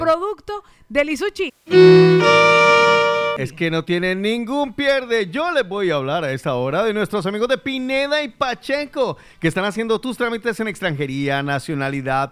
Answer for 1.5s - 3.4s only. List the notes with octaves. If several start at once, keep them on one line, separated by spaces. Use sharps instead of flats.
E3 F#4
A#4 D5